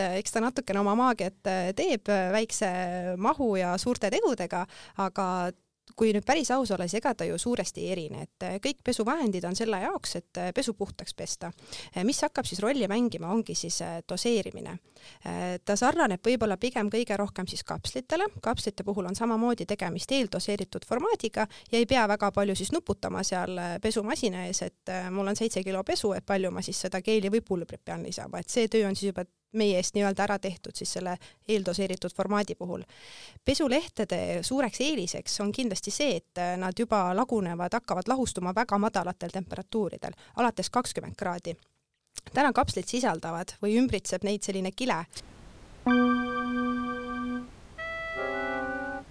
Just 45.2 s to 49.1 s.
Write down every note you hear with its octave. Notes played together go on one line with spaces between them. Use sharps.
B3 D6 G6
E5
C4 C#4 G4 G#4 D#5 F6
G5 F#6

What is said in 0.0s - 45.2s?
eks ta natukene oma maagiat teeb väikse mahu ja suurte tegudega, aga kui nüüd päris aus olla, siis ega ta ju suuresti ei erine, et äh, kõik pesuvahendid on selle jaoks, et äh, pesu puhtaks pesta. Äh, mis hakkab siis rolli mängima, ongi siis doseerimine. ta sarnaneb võib-olla pigem kõige rohkem siis kapslitele, kapslite puhul on samamoodi tegemist eeldoseeritud formaadiga ja ei pea väga palju siis nuputama seal pesumasina ees, et mul on seitse kilo pesu, et palju ma siis seda keeli või pulbrit pean lisama, et see töö on siis juba meie eest nii-öelda ära tehtud siis selle eeldoseeritud formaadi puhul. pesulehtede suureks eeliseks on kindlasti see, et nad juba lagunevad, hakkavad lahustuma väga madalatel temperatuuridel, alates kakskümmend kraadi täna kapslid sisaldavad või ümbritseb neid selline kile.